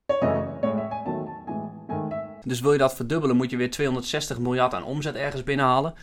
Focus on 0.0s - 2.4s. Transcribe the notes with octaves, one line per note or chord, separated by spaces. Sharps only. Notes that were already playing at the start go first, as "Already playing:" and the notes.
C#5
F#2 C#3 E3 A3 D#5
A2 G#3 C#5
E5
G#5
E2 D#3 F#3 A3 A5
A5
A2 E3 G#3 G#5
G#2 D#3 A3 G#5
E5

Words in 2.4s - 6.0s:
Dus wil je dat verdubbelen, moet je weer 260 miljard aan omzet ergens binnenhalen.